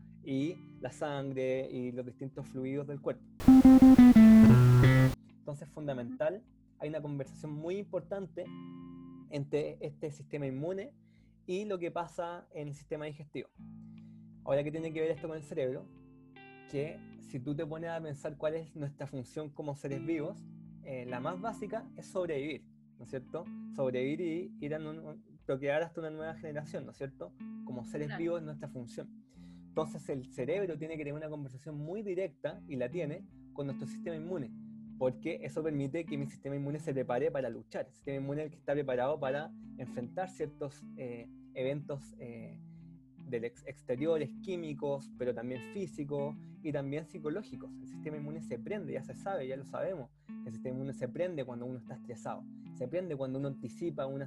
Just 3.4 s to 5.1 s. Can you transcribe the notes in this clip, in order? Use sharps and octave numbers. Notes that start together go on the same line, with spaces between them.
C4
C4
C4
B3
A3
A2
B2
C3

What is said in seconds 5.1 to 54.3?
Entonces, fundamental, hay una conversación muy importante entre este sistema inmune y lo que pasa en el sistema digestivo. Ahora, ¿qué tiene que ver esto con el cerebro? Que si tú te pones a pensar cuál es nuestra función como seres vivos, eh, la más básica es sobrevivir, ¿no es cierto? Sobrevivir y ir a procrear hasta una nueva generación, ¿no es cierto? Como seres vivos es nuestra función. Entonces el cerebro tiene que tener una conversación muy directa, y la tiene, con nuestro sistema inmune, porque eso permite que mi sistema inmune se prepare para luchar. El sistema inmune es el que está preparado para enfrentar ciertos eh, eventos eh, del exteriores, químicos, pero también físicos y también psicológicos. El sistema inmune se prende, ya se sabe, ya lo sabemos. El sistema inmune se prende cuando uno está estresado, se prende cuando uno anticipa una